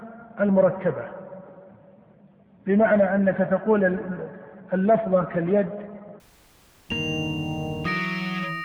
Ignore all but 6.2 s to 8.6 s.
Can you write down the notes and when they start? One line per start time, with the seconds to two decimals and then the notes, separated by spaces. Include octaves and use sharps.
6.90 E1 G2 D3 D#3 A#3 F7
7.85 E3 F#3 D#6 A#6 D7